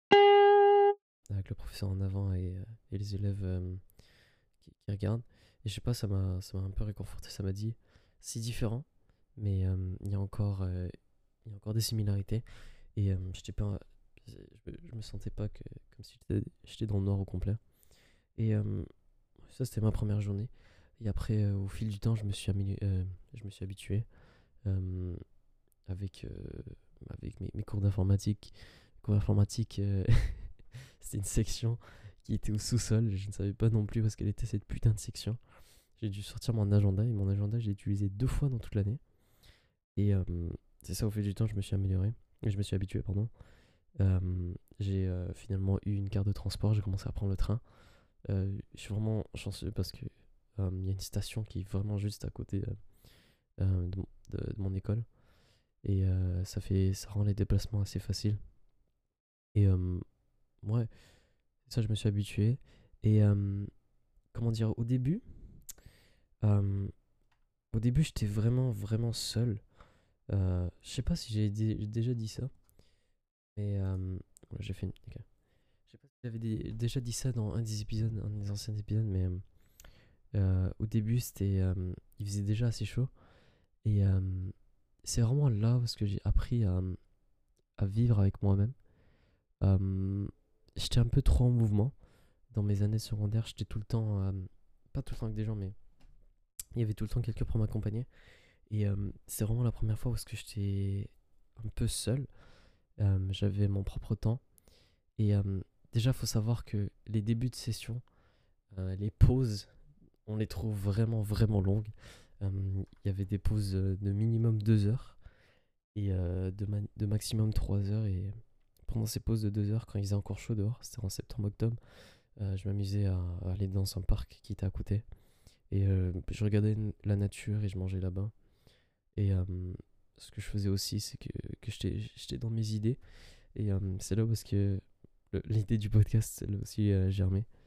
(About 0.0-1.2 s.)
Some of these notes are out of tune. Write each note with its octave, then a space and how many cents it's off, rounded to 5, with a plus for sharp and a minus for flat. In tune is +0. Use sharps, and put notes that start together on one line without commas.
G#4 -40